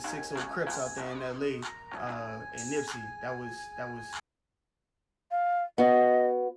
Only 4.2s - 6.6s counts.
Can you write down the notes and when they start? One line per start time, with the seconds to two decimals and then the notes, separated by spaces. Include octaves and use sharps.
5.31 F5
5.78 B3 F#4 D#5